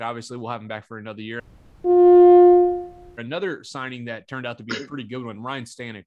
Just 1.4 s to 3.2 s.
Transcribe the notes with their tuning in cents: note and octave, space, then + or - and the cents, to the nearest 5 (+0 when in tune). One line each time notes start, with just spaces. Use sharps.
F4 +25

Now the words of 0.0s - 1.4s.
Obviously, we'll have him back for another year.